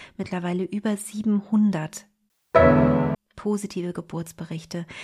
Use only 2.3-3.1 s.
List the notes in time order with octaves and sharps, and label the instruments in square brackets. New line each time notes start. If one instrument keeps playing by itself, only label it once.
[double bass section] E2 D3 G#3 [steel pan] B4 C#5 E5